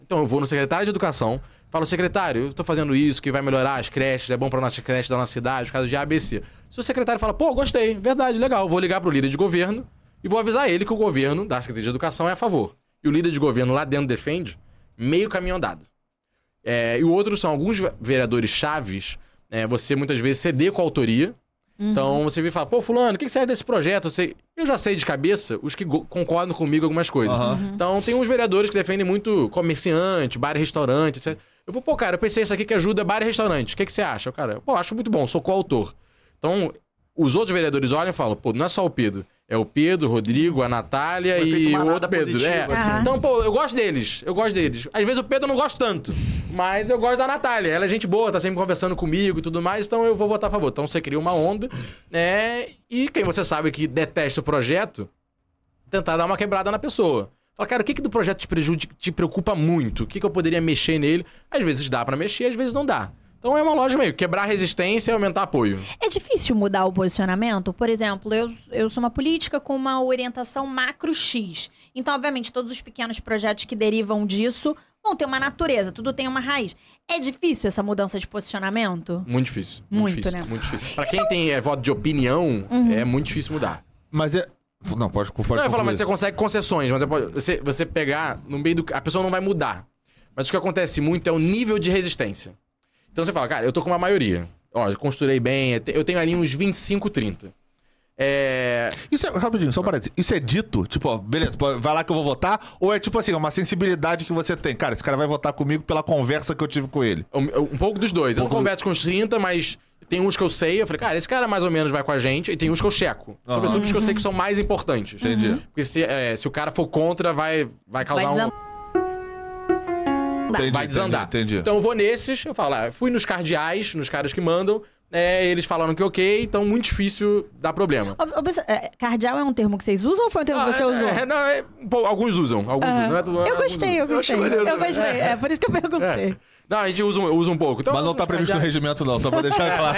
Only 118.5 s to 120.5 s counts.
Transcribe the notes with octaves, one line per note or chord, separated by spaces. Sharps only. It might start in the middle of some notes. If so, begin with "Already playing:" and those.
Already playing: G#4
F#4
F#4
F4
C#4